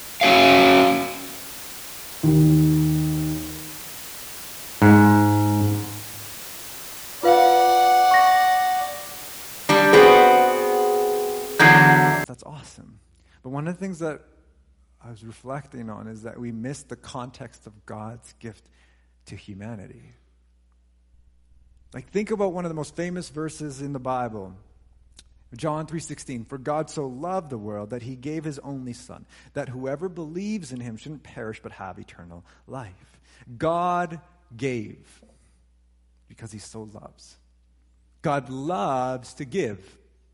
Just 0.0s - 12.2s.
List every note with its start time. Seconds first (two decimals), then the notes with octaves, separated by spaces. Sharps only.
0.21 C#4 F#4 C#5 F5
2.23 D#2
4.82 G#2
7.23 F4 B4 D5 F5 F#5
8.11 C#6 A#6
9.69 G3 D4
9.93 B3 C4 F#4 G#4
11.59 E2 D3 F#3 G6 G#6 C7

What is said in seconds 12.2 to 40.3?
That's awesome. But one of the things that I was reflecting on is that we miss the context of God's gift to humanity. Like think about one of the most famous verses in the Bible. John 3:16 For God so loved the world that he gave his only son that whoever believes in him shouldn't perish but have eternal life. God gave because he so loves. God loves to give.